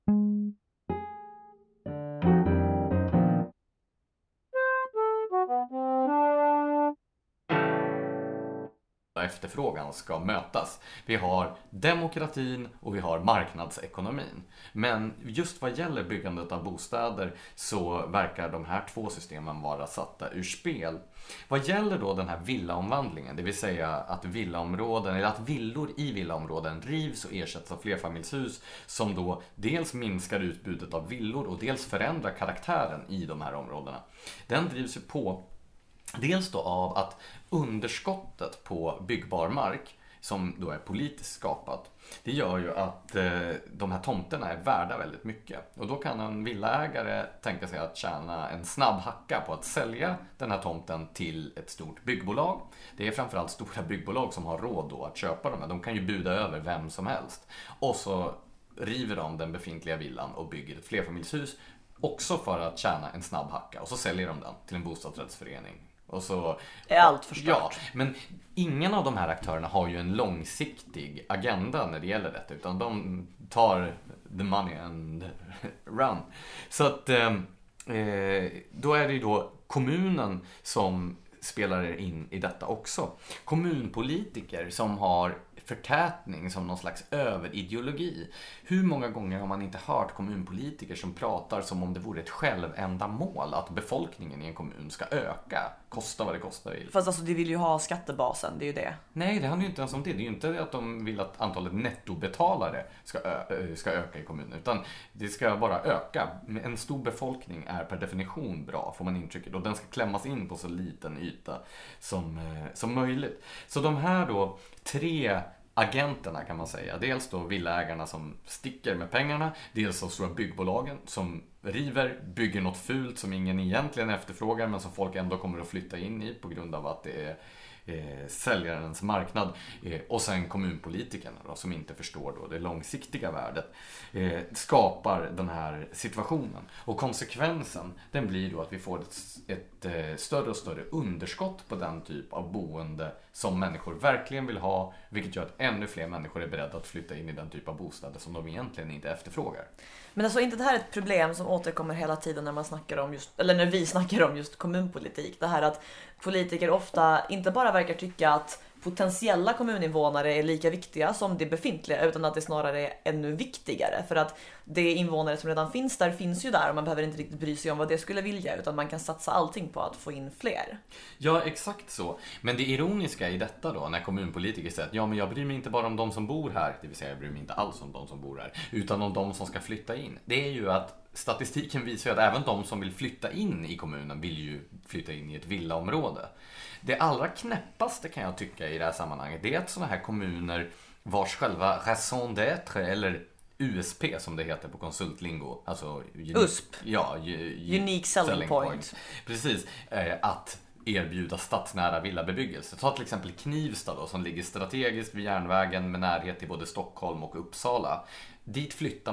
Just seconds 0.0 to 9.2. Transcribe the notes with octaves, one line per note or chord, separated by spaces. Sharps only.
G#3
G#4
D3 D5
F3 C4 D#4 F#4 A4
F2 D#3 G3 D4 E4 G5
F#2 D#4 C5
A#2 D#3 F3 B3 D4 C5
C5
A4
F#4
B3
C4
D4
A2 C#3 E3 G3 A3 C#4